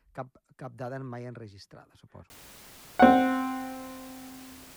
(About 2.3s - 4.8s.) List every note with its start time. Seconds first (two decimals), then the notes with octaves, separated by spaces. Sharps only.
2.99 C4 F#5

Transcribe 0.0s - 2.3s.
cap, cap dada mai enregistrada, suposo.